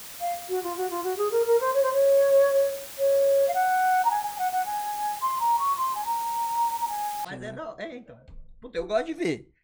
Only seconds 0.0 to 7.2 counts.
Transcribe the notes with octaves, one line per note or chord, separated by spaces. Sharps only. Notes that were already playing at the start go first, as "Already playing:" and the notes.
F5
F#4
F4
F#4
F4
F#4
G#4
A#4
A#4
C5
C#5
C5
C#5
C#5
F5
F#5
A#5
G#5
G#5
F#5
F#5
G#5
C6
A#5
C#6
C6
G#5
A#5
A#5
G#5